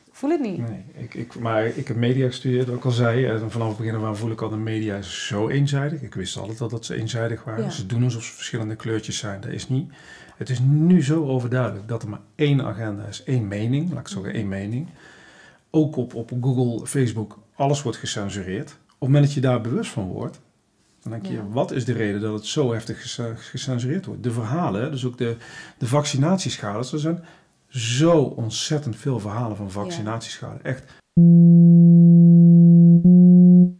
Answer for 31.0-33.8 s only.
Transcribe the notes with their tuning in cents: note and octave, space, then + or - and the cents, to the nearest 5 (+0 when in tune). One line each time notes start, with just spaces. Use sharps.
F3 -45
F3 +40